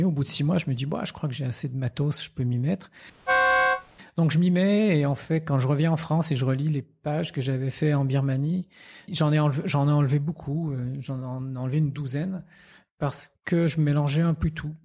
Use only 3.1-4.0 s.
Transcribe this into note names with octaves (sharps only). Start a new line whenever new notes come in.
C5 F#5 C#6